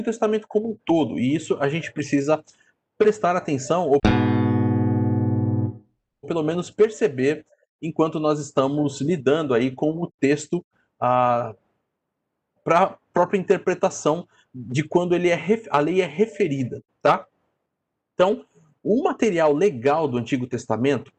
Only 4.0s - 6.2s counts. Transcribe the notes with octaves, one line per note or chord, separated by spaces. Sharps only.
G#2 B2